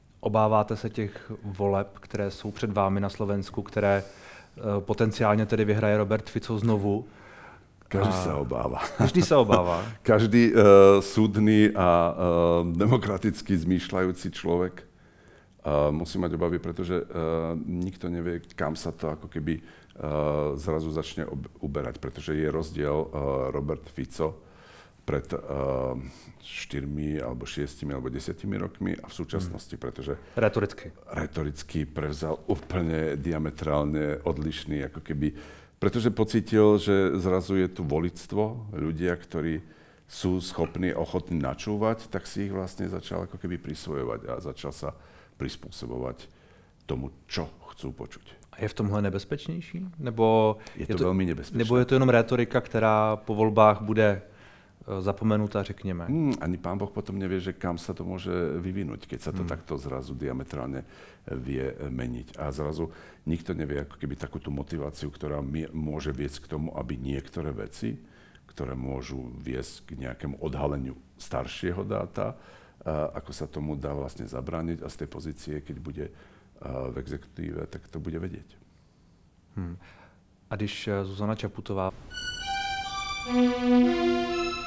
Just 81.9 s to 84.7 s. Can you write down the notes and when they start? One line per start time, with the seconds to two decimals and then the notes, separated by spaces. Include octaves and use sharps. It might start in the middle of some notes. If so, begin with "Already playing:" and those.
82.09 F#6
82.39 G5
82.83 D6
83.24 B3
83.81 F4
84.27 E6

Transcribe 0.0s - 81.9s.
obáváte se těch voleb, které jsou před vámi na Slovensku, které uh, potenciálně tedy vyhraje Robert Fico znovu? Každý a... sa obáva. Každý sa obáva. Každý uh, súdny a uh, demokraticky zmýšľajúci človek uh, musí mať obavy, pretože uh, nikto nevie, kam sa to ako keby uh, zrazu začne ob- uberať. Pretože je rozdiel uh, Robert Fico pred uh, 4 alebo 6 alebo 10 rokmi a v súčasnosti, hmm. pretože retoricky. retoricky prevzal úplne diametrálne odlišný ako keby pretože pocítil, že zrazu je tu volictvo, ľudia, ktorí sú schopní, ochotní načúvať, tak si ich vlastne začal ako keby prisvojovať a začal sa prispôsobovať tomu, čo chcú počuť. A je v tomhle nebezpečnější? Nebo je to, je to velmi nebezpečné. Nebo je to jenom retorika, která po volbách bude zapomenutá, řekněme. Hmm, ani pán Boh potom nevie, že kam sa to môže vyvinúť, keď sa to hmm. takto zrazu diametrálne vie meniť. A zrazu nikto nevie ako keby takú tú motiváciu, ktorá môže viesť k tomu, aby niektoré veci, ktoré môžu viesť k nejakému odhaleniu staršieho dáta, a ako sa tomu dá vlastne zabrániť a z tej pozície, keď bude v exekutíve, tak to bude vedieť. Hmm. A když eh, Zuzana Čaputová,